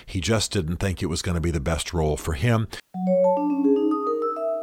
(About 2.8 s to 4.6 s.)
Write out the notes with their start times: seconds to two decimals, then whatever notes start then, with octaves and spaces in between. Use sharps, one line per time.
2.94 F#3
3.07 C#5
3.24 A5
3.37 D4
3.50 C#4
3.64 G#4
3.76 D#4
3.91 D#6
4.07 A#4
4.22 E6
4.36 E5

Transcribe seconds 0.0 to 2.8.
He just didn't think it was going to be the best role for him.